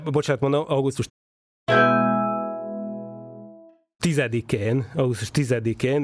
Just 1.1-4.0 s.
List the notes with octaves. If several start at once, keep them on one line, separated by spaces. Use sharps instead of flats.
B2 G#3 B3 E4 G#5 G6